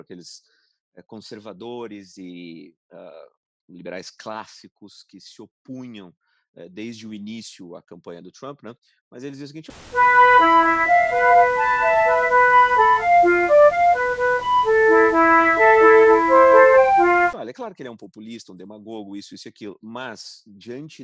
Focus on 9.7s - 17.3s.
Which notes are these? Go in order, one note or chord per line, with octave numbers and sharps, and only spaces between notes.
B4
B5
E4
E5
F5
B4
B4
A5
E5
B4
B4
B5
A4
F5
F4
D5
F5
B4
B4
B5
A4
E4
E4
E5
A4
E4
E4
C5
A4
G5
F4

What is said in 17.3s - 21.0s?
olha, é claro que ele é um populista, um demagogo, isso, isso e aquilo, mas diante